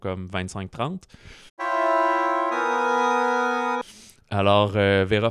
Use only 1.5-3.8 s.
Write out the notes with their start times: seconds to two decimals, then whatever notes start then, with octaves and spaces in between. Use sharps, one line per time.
1.59 E4 F4 C#5 E5 G5
2.51 B3 A#4 G#5 D#6